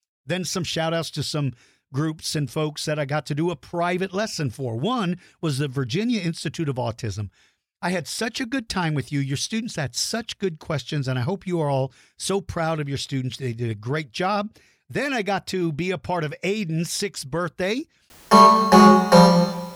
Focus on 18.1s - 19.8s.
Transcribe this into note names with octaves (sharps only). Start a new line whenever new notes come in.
G3 A3
F#3 G#3
F3 G3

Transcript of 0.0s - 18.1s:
Then some shout outs to some groups and folks that I got to do a private lesson for. One was the Virginia Institute of Autism. I had such a good time with you. Your students had such good questions, and I hope you are all so proud of your students. They did a great job. Then I got to be a part of Aiden's sixth birthday.